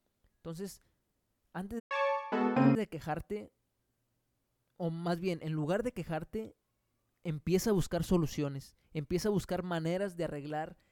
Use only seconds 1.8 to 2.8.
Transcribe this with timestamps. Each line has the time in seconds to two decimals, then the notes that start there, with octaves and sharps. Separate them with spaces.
1.91 C#5 A5 C#6 D6
2.32 G#3 B3 F#4 A4
2.56 C#3 A#3 C4 D#7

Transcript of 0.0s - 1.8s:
Entonces, antes